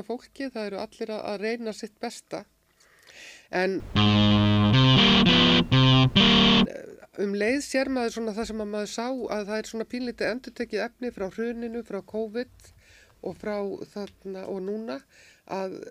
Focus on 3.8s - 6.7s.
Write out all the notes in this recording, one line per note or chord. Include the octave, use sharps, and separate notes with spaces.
G#2
C3
G3 A#3
F3 B3
C3
G3 A#3